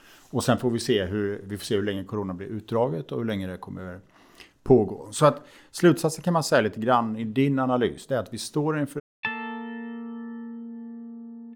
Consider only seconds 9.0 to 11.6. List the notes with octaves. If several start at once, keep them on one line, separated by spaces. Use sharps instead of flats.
A#3 A4 A5